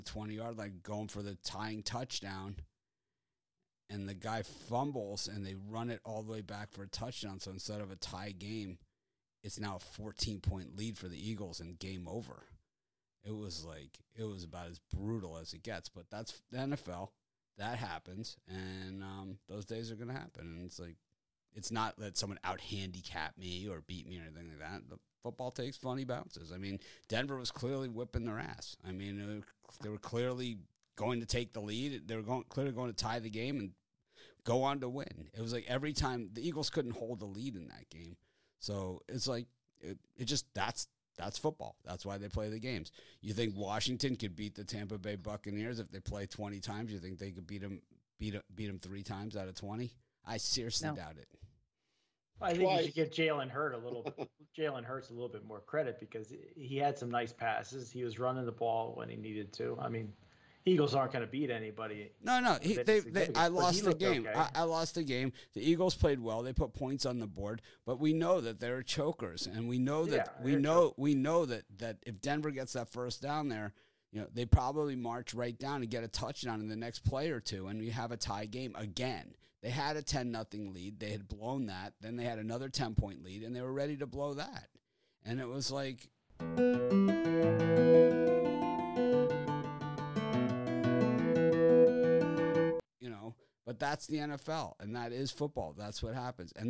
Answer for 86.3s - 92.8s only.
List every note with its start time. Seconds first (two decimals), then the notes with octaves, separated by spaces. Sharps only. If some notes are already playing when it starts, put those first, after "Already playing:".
86.40 E2
86.57 B3
86.74 B2
86.90 G3
87.08 E4
87.25 E3
87.42 A2
87.59 E3
87.76 B3
87.94 E4
88.11 B3
88.27 F4
88.45 D4
88.62 F4
88.79 F4
88.96 B3
89.12 D3
89.30 D3
89.47 D3
89.64 D3
89.81 D3
89.98 D3
90.16 A3
90.33 B2
90.49 B2
90.67 E4
90.84 B2
91.01 A3
91.18 E3
91.35 E3
91.52 E3
91.69 B3
91.87 B3
92.03 E3
92.21 D4
92.37 E3
92.55 E3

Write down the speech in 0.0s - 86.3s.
20 yard line, going for the tying touchdown. And the guy fumbles and they run it all the way back for a touchdown. So instead of a tie game, it's now a 14 point lead for the Eagles and game over. It was like, it was about as brutal as it gets. But that's the NFL. That happens. And um, those days are going to happen. And it's like, it's not that someone out handicap me or beat me or anything like that. The football takes funny bounces. I mean, Denver was clearly whipping their ass. I mean, they were, they were clearly going to take the lead. They were going clearly going to tie the game and go on to win. It was like every time the Eagles couldn't hold the lead in that game. So it's like it, it just that's that's football. That's why they play the games. You think Washington could beat the Tampa Bay Buccaneers if they play 20 times? You think they could beat them beat beat them 3 times out of 20? I seriously No. doubt it. I think you Twice. should give Jalen Hurt a little Jalen Hurts a little bit more credit because he had some nice passes. He was running the ball when he needed to. I mean, Eagles aren't going to beat anybody. No, no. He, they, they, I lost the game. okay. I, I lost the game. The Eagles played well. They put points on the board, but we know that they're chokers, and we know that Yeah, we know we know that that if Denver gets that first down there, you know they probably march right down and get a touchdown in the next play or two, and we have a tie game again. They had a ten nothing lead. They had blown that. Then they had another ten point lead, and they were ready to blow that. And it was like,